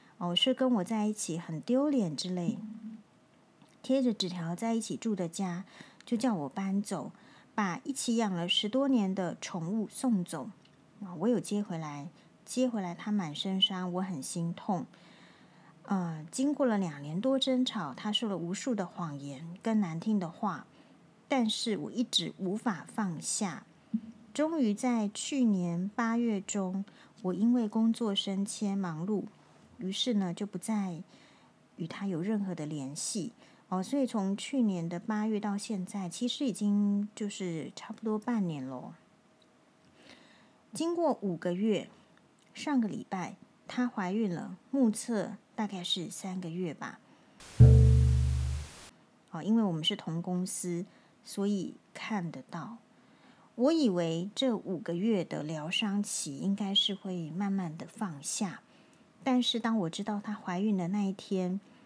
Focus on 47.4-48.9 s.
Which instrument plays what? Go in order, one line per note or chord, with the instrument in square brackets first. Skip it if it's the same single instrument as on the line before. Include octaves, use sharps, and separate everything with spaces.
[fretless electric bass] D2 B2 D3